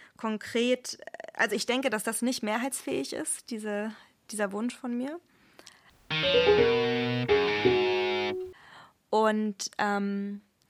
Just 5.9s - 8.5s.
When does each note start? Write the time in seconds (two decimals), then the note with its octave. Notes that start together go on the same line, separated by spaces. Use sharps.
6.11 D#3
6.23 F3 C#5
6.34 B4
6.46 G#4
6.57 B2 A#4
7.29 F#2 G#4
7.47 G#2
7.65 F#4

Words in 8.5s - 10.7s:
Und ähm,